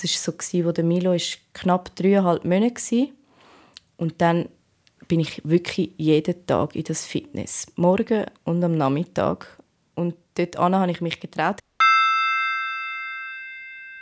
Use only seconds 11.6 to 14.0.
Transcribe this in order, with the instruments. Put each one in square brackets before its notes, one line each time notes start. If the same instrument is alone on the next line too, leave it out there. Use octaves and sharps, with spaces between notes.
[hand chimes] E6 [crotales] G6 C7 E7